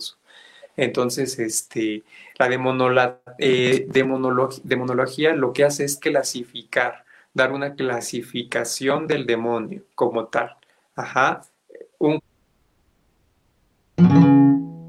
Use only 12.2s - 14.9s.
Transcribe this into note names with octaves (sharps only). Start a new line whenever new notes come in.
F3
B2
C#3
E3
C#3